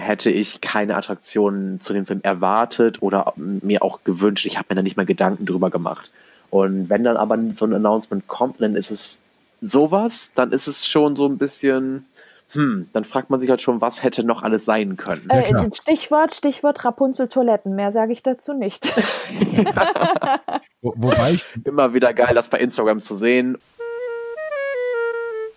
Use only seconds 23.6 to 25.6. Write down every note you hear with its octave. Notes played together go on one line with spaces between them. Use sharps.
A#4
B4
A#4
D#5
D5
C#5
B4
A#4
A#4
A4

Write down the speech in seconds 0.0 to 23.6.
hätte ich keine Attraktionen zu dem Film erwartet oder mir auch gewünscht. Ich habe mir da nicht mal Gedanken drüber gemacht. Und wenn dann aber so ein Announcement kommt, dann ist es sowas, dann ist es schon so ein bisschen, hm, dann fragt man sich halt schon, was hätte noch alles sein können. Äh, Stichwort, Stichwort Rapunzel Toiletten. Mehr sage ich dazu nicht. Wo, wobei ich immer wieder geil, das bei Instagram zu sehen.